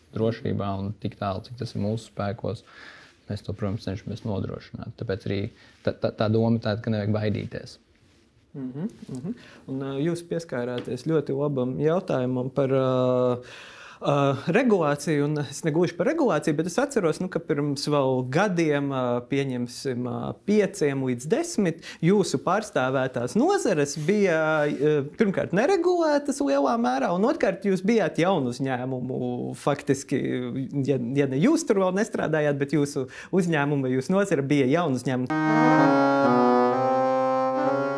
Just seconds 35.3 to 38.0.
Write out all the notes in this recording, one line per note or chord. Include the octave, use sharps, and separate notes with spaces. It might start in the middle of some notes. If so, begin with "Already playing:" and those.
Already playing: D#3 D#4
A3
A#3
B3
C4
C#3 C#4
B2 B3
C3 C4
D4
C#3 C#4